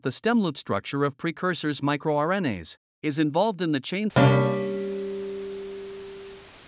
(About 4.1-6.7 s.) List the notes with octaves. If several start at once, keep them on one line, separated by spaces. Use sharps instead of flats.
C3 G3 A#3 C#4 D4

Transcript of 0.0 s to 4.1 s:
the stem loop structure of precursors microRNAs is involved in the chain